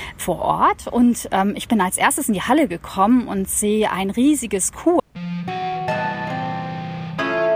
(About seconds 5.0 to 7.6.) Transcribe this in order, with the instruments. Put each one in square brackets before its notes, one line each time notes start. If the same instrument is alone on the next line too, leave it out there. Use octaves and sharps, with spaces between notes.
[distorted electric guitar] F3
[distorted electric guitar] E3 F#5 [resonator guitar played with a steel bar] F#4
[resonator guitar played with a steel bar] A2 B3 D#5 [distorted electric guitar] E3 G3 [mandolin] A5
[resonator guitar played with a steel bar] A#2 C4
[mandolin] A3 E4 D#6 [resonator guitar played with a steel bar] C#4 [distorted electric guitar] F4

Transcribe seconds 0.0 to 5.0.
vor Ort. Und ähm, ich bin als erstes in die Halle gekommen und sehe ein riesiges Kuh